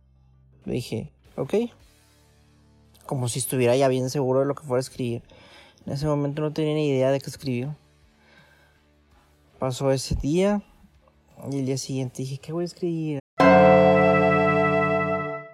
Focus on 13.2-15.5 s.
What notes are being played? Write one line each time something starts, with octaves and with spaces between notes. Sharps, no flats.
F#2 D3 C5 E5 F#5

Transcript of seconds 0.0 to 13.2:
dije, ok. Como si estuviera ya bien seguro de lo que fuera a escribir. En ese momento no tenía ni idea de qué escribir. Pasó ese día y el día siguiente dije, ¿qué voy a escribir?